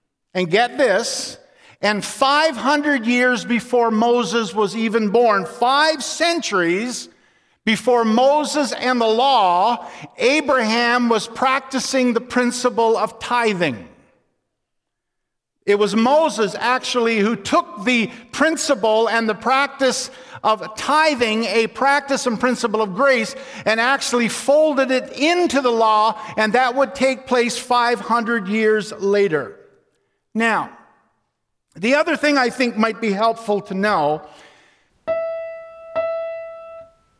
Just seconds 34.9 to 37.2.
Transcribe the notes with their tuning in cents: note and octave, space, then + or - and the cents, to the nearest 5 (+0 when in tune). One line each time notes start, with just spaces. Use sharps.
E5 -5
E5 +0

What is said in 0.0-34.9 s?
And get this, and 500 years before Moses was even born, five centuries before Moses and the law, Abraham was practicing the principle of tithing. It was Moses actually who took the principle and the practice of tithing, a practice and principle of grace, and actually folded it into the law, and that would take place 500 years later. Now, the other thing I think might be helpful to know